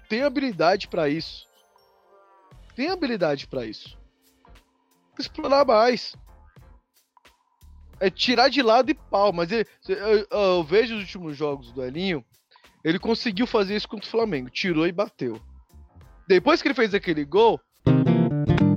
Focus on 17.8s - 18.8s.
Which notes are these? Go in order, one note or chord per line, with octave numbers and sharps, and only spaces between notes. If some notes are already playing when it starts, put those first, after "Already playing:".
C3 D#3 B3 C4
C3 E3 F3 A#3
D3
D1 A1 D3 F3
A2 D#3 G3 D4